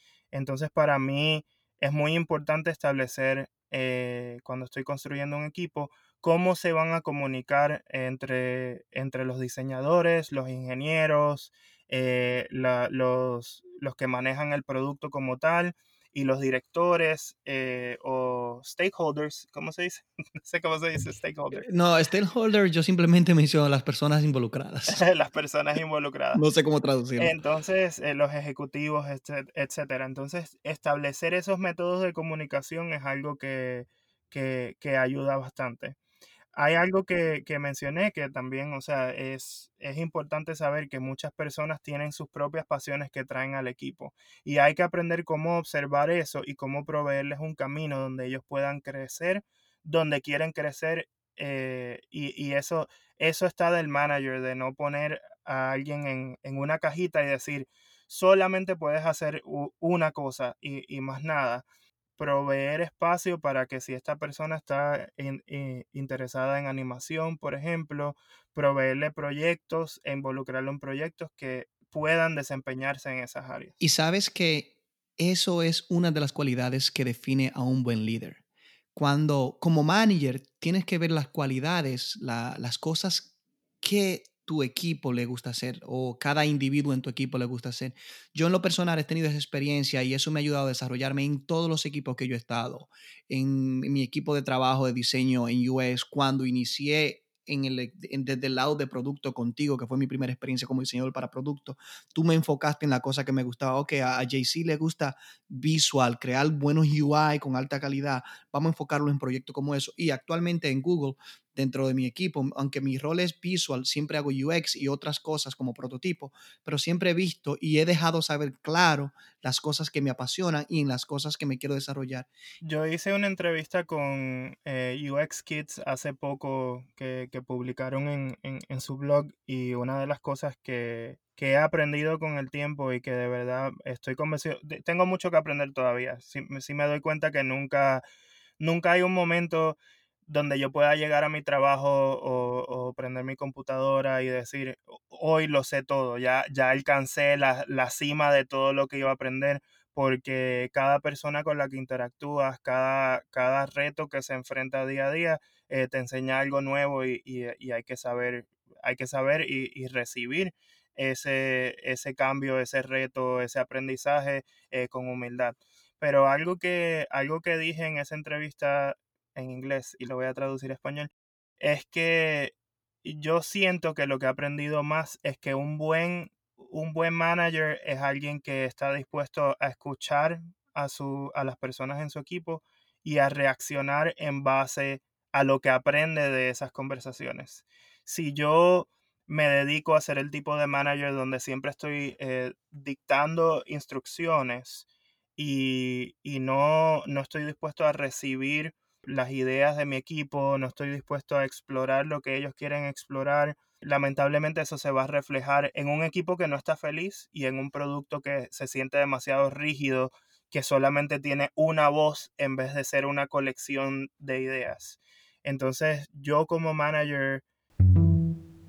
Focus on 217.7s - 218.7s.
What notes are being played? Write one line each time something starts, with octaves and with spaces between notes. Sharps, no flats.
F#2
E3